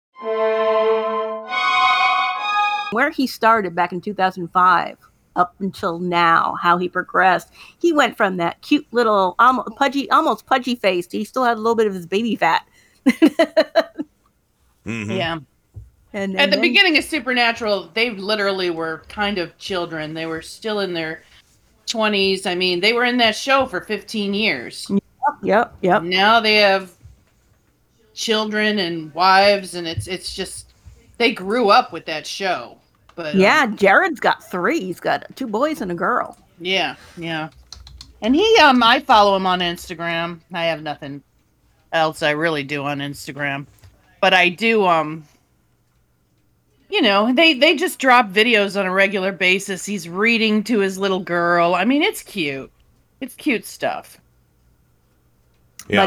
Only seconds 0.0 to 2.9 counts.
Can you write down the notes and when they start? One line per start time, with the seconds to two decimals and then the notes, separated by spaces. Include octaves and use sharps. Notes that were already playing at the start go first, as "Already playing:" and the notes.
0.20 A3 C6
1.50 F#5 C6 C#6 D#6
2.39 G#5 D#6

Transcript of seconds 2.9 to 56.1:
where he started back in 2005 up until now, how he progressed, he went from that cute little almost pudgy almost pudgy face. He still had a little bit of his baby fat. Mm-hmm. Yeah. And, At the then- beginning of Supernatural, they literally were kind of children. They were still in their 20s. I mean, they were in that show for 15 years. Yep, yep. Now they have children and wives and it's it's just they grew up with that show. But um, yeah, Jared's got three. He's got two boys and a girl. Yeah, yeah. And he um I follow him on Instagram. I have nothing else I really do on Instagram. But I do um you know, they they just drop videos on a regular basis. He's reading to his little girl. I mean, it's cute. It's cute stuff. Yeah.